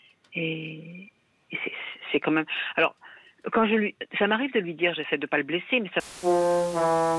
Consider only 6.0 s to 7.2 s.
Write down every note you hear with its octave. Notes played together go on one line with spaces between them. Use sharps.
F3
E3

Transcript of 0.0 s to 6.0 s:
Et, c'est quand même. Alors, quand je lui, ça m'arrive de lui dire, j'essaie de pas le blesser, mais ça